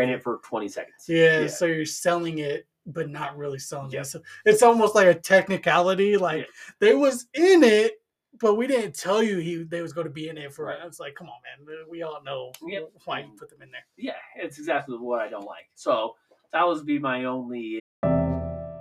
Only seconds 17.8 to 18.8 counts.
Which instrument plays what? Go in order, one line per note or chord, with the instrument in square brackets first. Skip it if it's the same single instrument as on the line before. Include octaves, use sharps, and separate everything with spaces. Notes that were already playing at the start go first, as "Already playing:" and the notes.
[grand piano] E1 E2 C3 D5 E5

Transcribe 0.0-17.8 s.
in it for 20 seconds. Yeah, Yeah. so you're selling it but not really selling Yeah. it. So it's almost like a technicality. Like they was in it, but we didn't tell you he they was going to be in it for Right. it. It's like, come on, man, we all know Yep. why you put them in there. Yeah, it's exactly what I don't like. So that would be my only